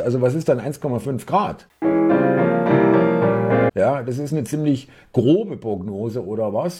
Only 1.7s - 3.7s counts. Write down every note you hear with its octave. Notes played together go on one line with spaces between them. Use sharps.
E3 G#3 C#4
C#3 G3 C4 F4
F3 A#3 C#4
C3 E3 G3 A#3
F3 A#3 C#4
A#2 G3 C#4
A#2 G#3 C4 F4